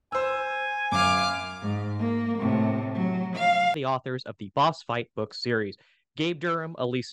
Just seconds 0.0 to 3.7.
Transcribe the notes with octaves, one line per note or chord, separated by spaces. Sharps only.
C5 G#5 E6
F#2 F5 D6
G#2
A#3
A2 C3
F#3
F5